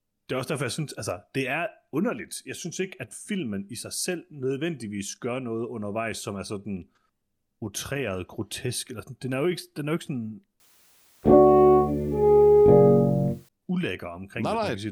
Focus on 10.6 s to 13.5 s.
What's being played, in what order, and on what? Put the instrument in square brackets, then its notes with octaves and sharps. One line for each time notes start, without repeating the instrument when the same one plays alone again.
[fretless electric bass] D2 A3 D4 [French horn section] F#4
[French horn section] G#4
[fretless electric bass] F#1 A#2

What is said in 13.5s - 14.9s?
ulækker omkring Nej, det, nej, sige.